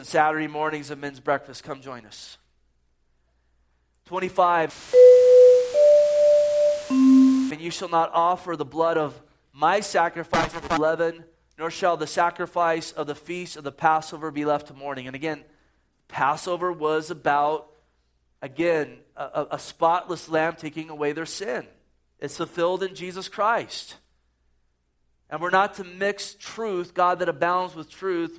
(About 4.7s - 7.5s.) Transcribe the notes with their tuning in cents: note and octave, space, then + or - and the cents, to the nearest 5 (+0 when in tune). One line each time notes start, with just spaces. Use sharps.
B4 +20
D5 +10
C4 +10